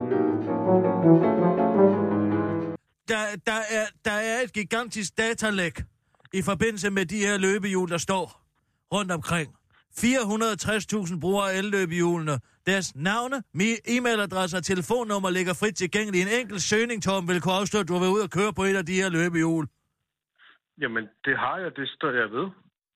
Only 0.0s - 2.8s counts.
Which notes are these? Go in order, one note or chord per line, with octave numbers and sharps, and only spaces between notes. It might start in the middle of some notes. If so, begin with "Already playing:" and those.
Already playing: B2 F#3 A#3 D#4 G4
F#3 A#3 D#4 G4
A2
F3 A#3 C#4
A2 F#3
F3 A#3 C#4
E3 F#3
A3 C#4 F4 G#4
F3 F#3
A3 C#4 F4 G#4
G#2 G3
E3 G#3
G#2
E3 G#3
E3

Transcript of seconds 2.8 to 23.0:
Der, der, er, der er et gigantisk datalæk i forbindelse med de her løbehjul, der står rundt omkring. 460.000 brugere af elløbehjulene. Deres navne, mi- e-mailadresse og telefonnummer ligger frit tilgængeligt. En enkelt søgning, Torben, vil kunne afstå, at du har været ude og køre på et af de her løbehjul. Jamen, det har jeg, det står jeg ved.